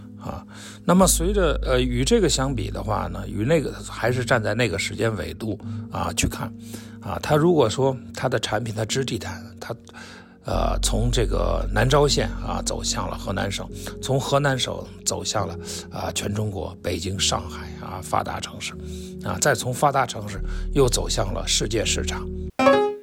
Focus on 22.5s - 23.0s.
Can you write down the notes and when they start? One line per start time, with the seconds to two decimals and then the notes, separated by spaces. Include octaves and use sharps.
22.59 C4
22.66 C#5
22.73 G#4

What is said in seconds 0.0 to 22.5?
啊。那么随着呃与这个相比的话呢，与那个还是站在那个时间纬度啊去看啊，他如果说他的产品它质地谈他。呃，从这个南召县啊走向了河南省，从河南省走向了啊全中国，北京、上海啊发达城市，啊再从发达城市又走向了世界市场，